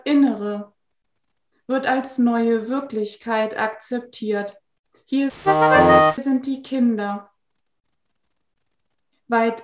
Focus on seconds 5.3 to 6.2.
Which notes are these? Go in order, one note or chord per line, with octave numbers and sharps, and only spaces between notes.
D#3 G4
A#4
C5
F2 D5
D#5